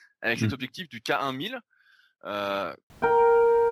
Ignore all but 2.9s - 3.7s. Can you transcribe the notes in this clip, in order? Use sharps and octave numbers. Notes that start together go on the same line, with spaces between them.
A#4 G5